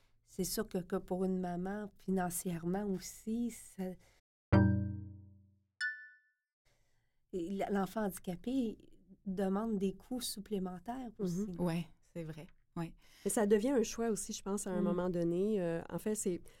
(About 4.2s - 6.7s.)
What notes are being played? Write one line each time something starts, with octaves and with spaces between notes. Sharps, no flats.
F#2 A#2 G3 D#4 G6
F#6 A6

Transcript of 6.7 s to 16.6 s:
l'enfant handicapé demande des coûts supplémentaires aussi. Mhm. Oui, c'est vrai. Mais ça devient un choix aussi, je pense, à un Mm. moment donné. Euh, en fait, c'est